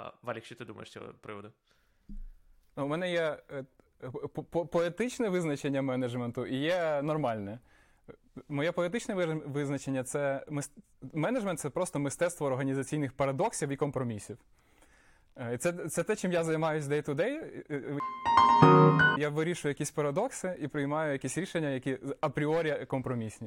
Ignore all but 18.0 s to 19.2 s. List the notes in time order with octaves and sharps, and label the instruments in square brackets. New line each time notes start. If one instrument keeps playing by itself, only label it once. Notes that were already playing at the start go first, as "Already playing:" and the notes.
Already playing: [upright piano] C6
A#5
C6
A#5
[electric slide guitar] D#3 F#3 C#4 F#4 A#4 [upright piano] D#6
[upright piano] F#6